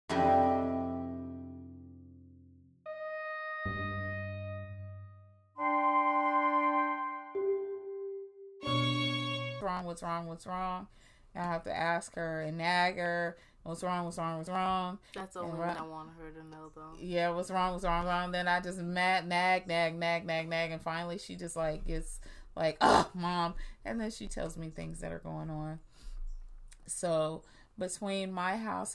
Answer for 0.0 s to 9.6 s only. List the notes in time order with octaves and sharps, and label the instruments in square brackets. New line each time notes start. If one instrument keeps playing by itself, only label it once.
[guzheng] F2 C3 D4 E4 G4 D#5
[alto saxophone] D#5
[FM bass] G2
[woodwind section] D4 G5 C6
[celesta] G4
[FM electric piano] B2 D4 [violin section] C#5 C#6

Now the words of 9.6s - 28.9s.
wrong, what's wrong, what's wrong. I have to ask her and nag her What's wrong? What's wrong? What's wrong? That's the only right, I want her to know, though. Yeah, what's wrong? What's wrong? Wrong. Then I just mad, nag, nag, nag, nag, nag, and finally she just like gets like, "Oh, mom," and then she tells me things that are going on. So between my house